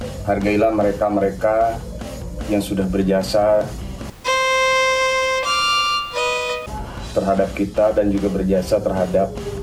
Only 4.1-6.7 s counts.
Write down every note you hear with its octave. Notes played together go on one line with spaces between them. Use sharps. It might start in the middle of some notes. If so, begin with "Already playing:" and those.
C5
D6 F6
B4 D#5